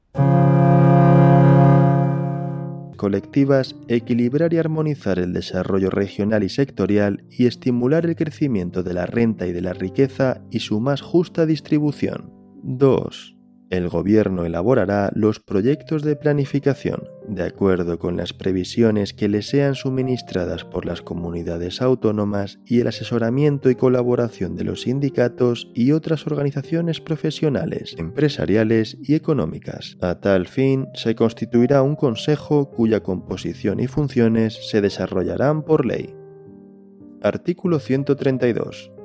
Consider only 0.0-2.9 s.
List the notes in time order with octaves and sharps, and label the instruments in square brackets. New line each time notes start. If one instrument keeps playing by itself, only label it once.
[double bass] C#3 F3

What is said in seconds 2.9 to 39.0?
colectivas, equilibrar y armonizar el desarrollo regional y sectorial y estimular el crecimiento de la renta y de la riqueza y su más justa distribución. 2. El Gobierno elaborará los proyectos de planificación de acuerdo con las previsiones que le sean suministradas por las comunidades autónomas y el asesoramiento y colaboración de los sindicatos y otras organizaciones profesionales, empresariales y económicas. A tal fin, se constituirá un consejo cuya composición y funciones se desarrollarán por ley. Artículo 132.